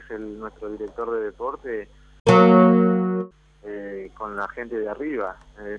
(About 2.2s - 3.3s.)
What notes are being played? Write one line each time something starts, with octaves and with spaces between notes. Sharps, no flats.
F#3 A#3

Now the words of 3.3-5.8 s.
eh, con la gente de arriba. Eh,